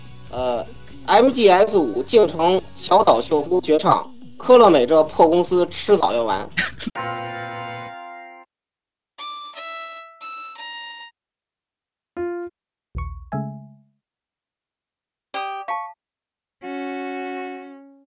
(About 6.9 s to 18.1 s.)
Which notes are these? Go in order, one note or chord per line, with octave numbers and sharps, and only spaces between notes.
A#2 C4 F4 A#4 B4 F5 G5 C#7
D6
E5
E6
A#5
F4
A#1 D#2 C#6
C#3 G#3 A3 E5 G#5
G4 D5 D#6
F5 A5 C#6
C#4 F#4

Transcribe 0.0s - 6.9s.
呃，MGS 五竟成小岛秀夫绝唱，科乐美这破公司迟早要完。